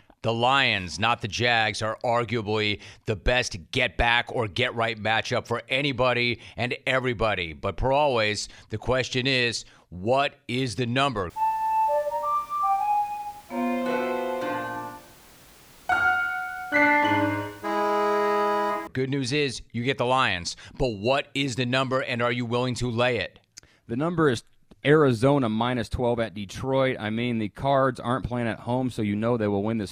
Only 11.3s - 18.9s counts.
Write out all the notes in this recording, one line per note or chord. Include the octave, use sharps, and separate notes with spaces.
A5
D5
A#5
D6
G5
G#5
B3 F4 C5 C#5 A#5
F3 F#4 B4 E5
A#2 D4
F#5 F6
D4 F#6 B6 C7
G#2 F#7
G#3 E4 G#4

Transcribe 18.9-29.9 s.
Good news is you get the Lions, but what is the number and are you willing to lay it? The number is Arizona minus 12 at Detroit. I mean, the Cards aren't playing at home, so you know they will win this